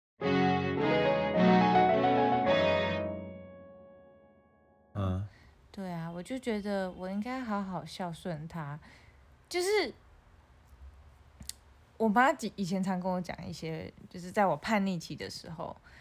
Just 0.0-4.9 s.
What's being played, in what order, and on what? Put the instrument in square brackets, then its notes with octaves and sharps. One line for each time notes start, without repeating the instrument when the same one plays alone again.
[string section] F#2 C#3 F#3 C#4 F#4 [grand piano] G#4
[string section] E2 C#3 G#3 D#4 G#4 [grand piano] A4
[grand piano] B4
C#5
[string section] B2 F#3 A3 D#4 F#4 [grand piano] D#5
[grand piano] F#5
G#5
F#5
[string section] B2 A3 C#4 [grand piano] E5
[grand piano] F#5
G#5
F#5
[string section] F#2 E3 G#3 D#4 [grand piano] C#5